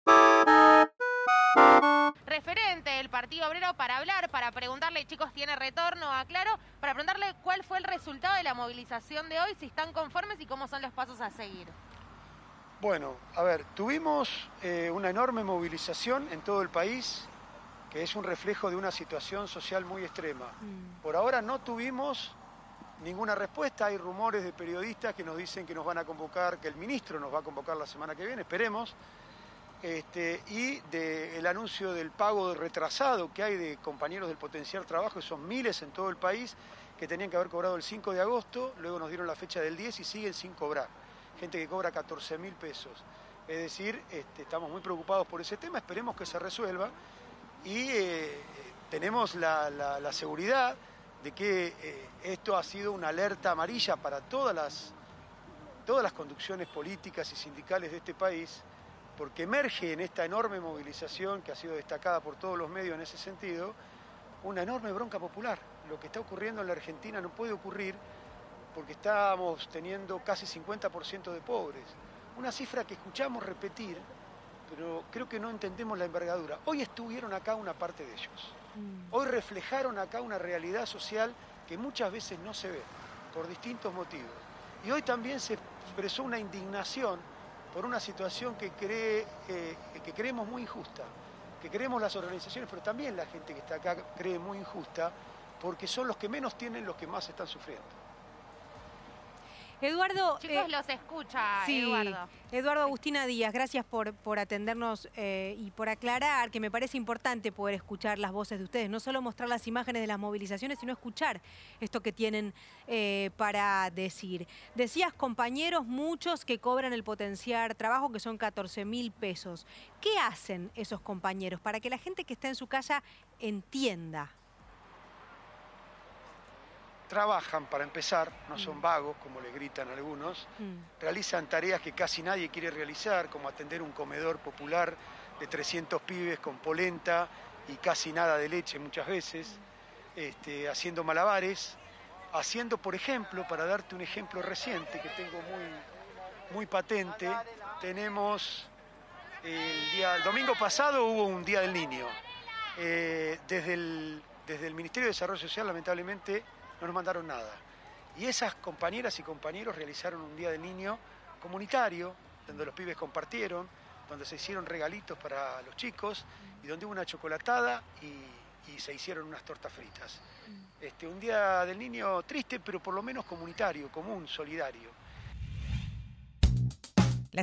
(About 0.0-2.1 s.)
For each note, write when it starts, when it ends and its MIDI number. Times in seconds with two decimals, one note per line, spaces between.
0.07 0.42 64
0.07 0.42 67
0.07 0.42 69
0.07 0.42 73
0.07 0.42 86
0.07 0.42 87
0.47 0.82 63
0.47 0.82 69
0.47 0.82 75
0.47 0.82 80
1.00 1.25 71
1.27 1.54 78
1.27 1.54 87
1.56 1.78 60
1.56 1.78 62
1.56 1.78 65
1.56 1.78 67
1.56 1.78 70
1.56 1.78 77
1.82 2.08 62
1.82 2.08 85